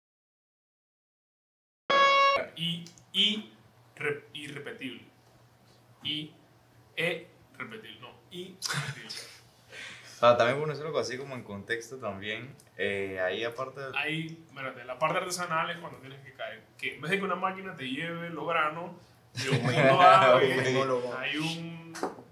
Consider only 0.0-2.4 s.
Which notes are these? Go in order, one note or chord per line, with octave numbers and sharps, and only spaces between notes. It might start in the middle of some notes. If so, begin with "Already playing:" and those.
C#5